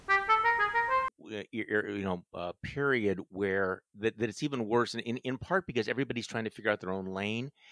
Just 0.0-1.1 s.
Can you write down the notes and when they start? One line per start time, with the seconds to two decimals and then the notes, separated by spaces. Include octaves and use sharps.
0.09 G4
0.29 A4
0.45 A#4
0.59 G#4
0.74 A#4
0.90 C5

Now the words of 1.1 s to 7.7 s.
uh, you know uh, period where that, that it's even worse in, in part because everybody's trying to figure out their own lane